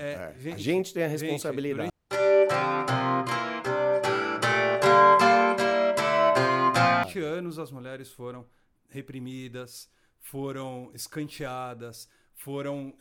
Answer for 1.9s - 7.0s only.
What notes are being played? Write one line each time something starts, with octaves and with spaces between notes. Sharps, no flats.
G3 D4 G4
D3 F3 C4 G4
C3 F3 A#3 F4
E3 A#3 F4
C3 G3 D4
A2 E3 G3 D4
A#2 A3 D4 G4
D3 G3 A#3
G3 A#3 F4 A4
G3 A#3 E4
D3 A3 E4
C3 F3 C4 F4
A#2 F3 A3 C4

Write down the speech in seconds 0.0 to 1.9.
É, é. Gente, a gente tem a responsabilidade.